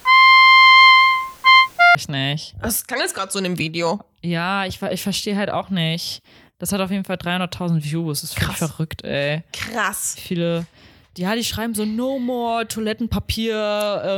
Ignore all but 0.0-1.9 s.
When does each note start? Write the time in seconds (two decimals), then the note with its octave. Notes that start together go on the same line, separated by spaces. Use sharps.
0.07 C6
1.45 C6
1.80 F5